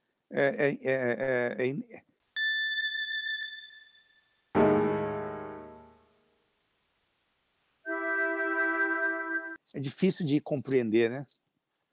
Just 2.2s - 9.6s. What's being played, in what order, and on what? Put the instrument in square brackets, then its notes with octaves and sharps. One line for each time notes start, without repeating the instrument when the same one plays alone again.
[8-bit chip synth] A6
[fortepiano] D#2 A2 G#3
[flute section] E4 G4 E5 G6